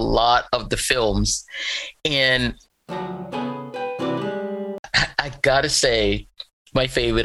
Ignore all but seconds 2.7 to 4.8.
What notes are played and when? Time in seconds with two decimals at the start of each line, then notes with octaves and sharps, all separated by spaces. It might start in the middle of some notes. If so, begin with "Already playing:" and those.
2.89 D2 F3 F#3 A#5
3.32 C#3 B3 G#4 A4 G#5 B5
3.74 B4 G5
3.99 C3 E3 C4 F#4 B4 D5
4.17 G3 G#3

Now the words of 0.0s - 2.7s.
lot of the films, and